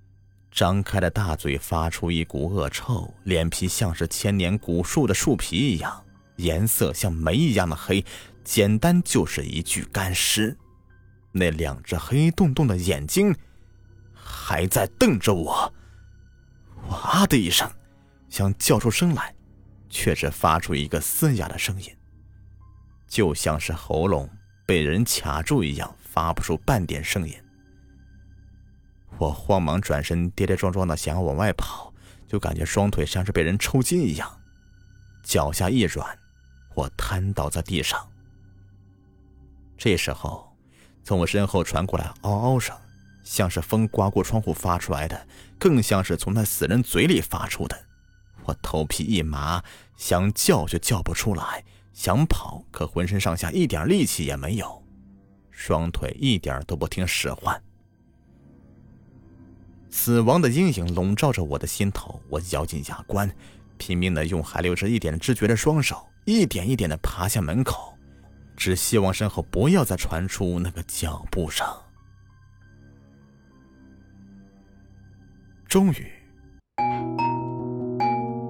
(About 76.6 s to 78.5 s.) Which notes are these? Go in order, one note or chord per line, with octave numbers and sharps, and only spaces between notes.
B2 G#5
E4
B2 A#5
B2
B2
B2
A#3 G#5
A#3